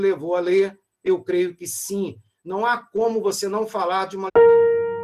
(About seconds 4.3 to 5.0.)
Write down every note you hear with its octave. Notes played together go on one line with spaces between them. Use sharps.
A#4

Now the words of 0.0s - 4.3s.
levou a ler, eu creio que sim. Não há como você não falar de uma